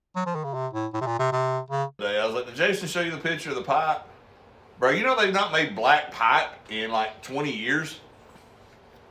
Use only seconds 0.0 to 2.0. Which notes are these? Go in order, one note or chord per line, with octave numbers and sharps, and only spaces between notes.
F#3
F3
D#3
C#3
C3
A2
A2
C3
A#2
C3
C3
C#3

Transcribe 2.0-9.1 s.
day. I was like, "Did Jason show you the picture of the pipe, bro? You know they've not made black pipe in like 20 years.